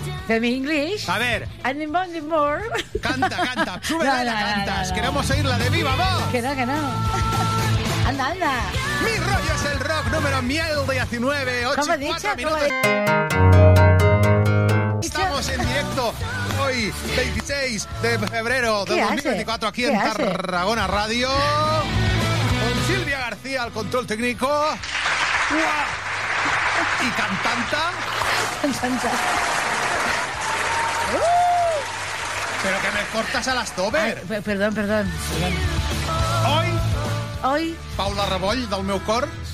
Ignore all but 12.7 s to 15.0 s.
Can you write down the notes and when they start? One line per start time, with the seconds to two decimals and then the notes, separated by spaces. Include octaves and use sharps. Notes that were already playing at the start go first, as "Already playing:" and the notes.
Already playing: C4
12.84 G#3
13.07 D#3
13.30 F#2 D#3
13.53 G#3
13.76 D#3
14.00 G#2 G#3
14.23 D#3
14.46 D#3
14.69 A2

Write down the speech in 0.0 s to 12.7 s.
Femi English. A ver, And in more. canta, canta, súbela No, la cantas. no. Queremos oírla de viva voz. que no, que no. Anda, anda. Mi rollo es el rock número miel 19, 8 ¿Cómo ha y dicho? 4 ¿Cómo minutos.